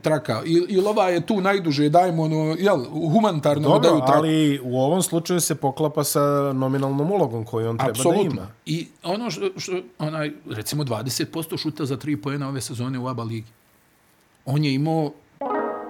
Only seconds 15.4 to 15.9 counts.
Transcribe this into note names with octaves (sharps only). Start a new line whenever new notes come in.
A#3 B3 C#4 D#4 G#4